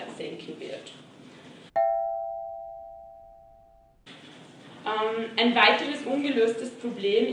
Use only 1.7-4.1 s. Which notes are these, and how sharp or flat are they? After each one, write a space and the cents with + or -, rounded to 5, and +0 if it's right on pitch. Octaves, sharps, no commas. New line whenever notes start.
E5 +30 G5 +0